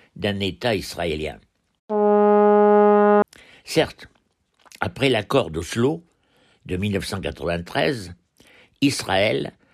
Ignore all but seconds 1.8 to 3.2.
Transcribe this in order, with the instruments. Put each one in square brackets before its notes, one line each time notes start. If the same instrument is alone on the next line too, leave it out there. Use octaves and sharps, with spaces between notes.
[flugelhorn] G#3